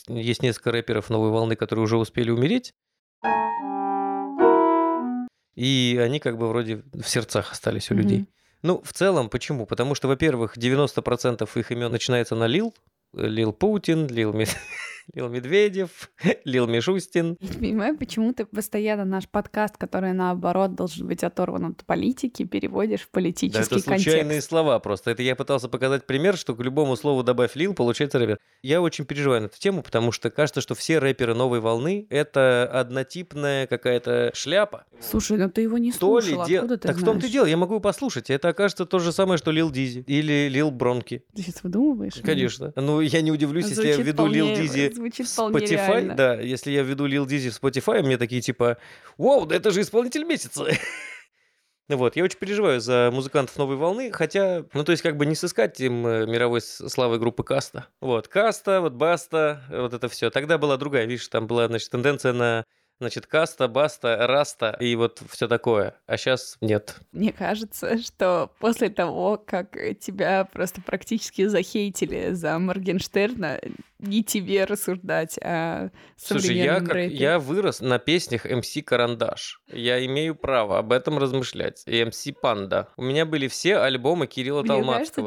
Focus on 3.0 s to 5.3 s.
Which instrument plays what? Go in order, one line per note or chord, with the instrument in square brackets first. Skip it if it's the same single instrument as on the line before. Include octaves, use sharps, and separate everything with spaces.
[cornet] A3 [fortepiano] G#5 [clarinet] A#5
[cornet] G3 [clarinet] C#4
[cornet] E4 [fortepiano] F#4 A#4
[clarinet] B3